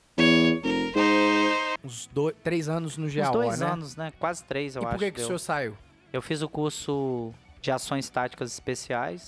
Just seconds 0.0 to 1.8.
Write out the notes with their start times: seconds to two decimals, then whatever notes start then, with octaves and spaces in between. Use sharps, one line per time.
0.18 E2 C#5
0.63 F1 A#4
0.95 G#2 D#4 C5